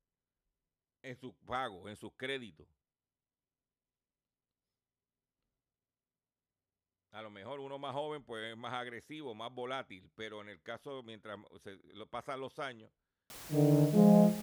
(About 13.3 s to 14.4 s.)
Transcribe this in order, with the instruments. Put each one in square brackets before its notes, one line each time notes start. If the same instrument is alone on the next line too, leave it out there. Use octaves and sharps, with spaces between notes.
[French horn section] D3 D#3
F3 G#3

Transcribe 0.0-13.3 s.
en sus pagos, en sus créditos. A lo mejor uno más joven pues es más agresivo, más volátil, pero en el caso mientras se, pasan los años,